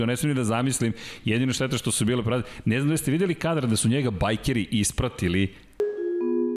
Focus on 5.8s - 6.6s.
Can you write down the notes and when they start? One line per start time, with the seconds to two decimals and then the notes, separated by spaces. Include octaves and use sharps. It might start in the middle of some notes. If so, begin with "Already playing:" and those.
Already playing: G#4
5.97 F4
6.21 B3